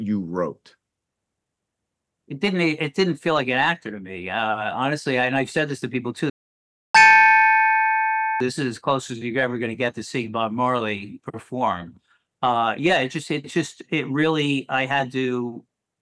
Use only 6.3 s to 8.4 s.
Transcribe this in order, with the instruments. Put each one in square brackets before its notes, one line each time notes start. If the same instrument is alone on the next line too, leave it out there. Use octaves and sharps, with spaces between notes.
[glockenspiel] A5 G6 A6 C#7 D#7